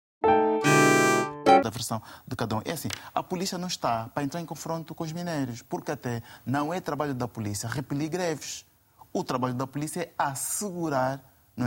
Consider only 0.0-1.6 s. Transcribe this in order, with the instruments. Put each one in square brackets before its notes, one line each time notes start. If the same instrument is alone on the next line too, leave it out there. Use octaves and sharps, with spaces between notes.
[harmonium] A3 D#4 [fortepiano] A4 G5
[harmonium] B2 G#3 E4 [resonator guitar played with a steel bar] D3 [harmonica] G4
[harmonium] G3 F4 F#4 [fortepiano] C#4 [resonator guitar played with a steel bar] A4 G5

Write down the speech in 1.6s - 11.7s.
da versão de cada um. É assim, a polícia não está para entrar em confronto com os minérios, porque até não é trabalho da polícia repelir greves. O trabalho da polícia é assegurar, não